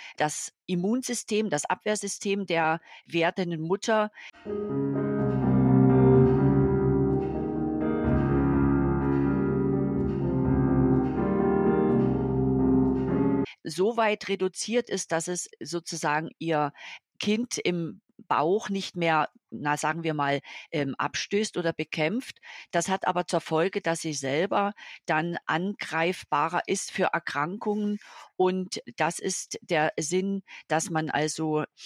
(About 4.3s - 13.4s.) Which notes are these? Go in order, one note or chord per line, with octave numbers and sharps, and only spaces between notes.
G#3 D#4 G#4
C#3
G#3 D#4 G#4
C2
C3 G3 A#3
C2
C3 G3 A#3
C#2
C#3 G3
C#2
C#3 G3
D#3
A#3 D#4 G#4
D#3
A#3 D#4 G#4
C#2
C#3 F3
C#2
C#3 F3
C#3
G3 A#3
C#3
G3 A#3
C#2
C3 F3
C#2
C3 F3
D#3
G3 A#3 F4 G#4
D#3
G3 A#3 F4 G#4
C2
C3 F3 G#3
C2
C3 F3 G#3
C3
F3 G#3 C#4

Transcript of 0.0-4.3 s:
das Immunsystem, das Abwehrsystem der werdenden Mutter